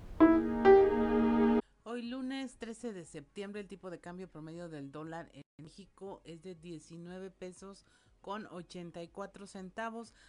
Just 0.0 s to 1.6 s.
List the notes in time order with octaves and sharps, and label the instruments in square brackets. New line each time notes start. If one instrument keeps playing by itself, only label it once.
[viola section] A#3 D#4 G#4 [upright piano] E4
[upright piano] G4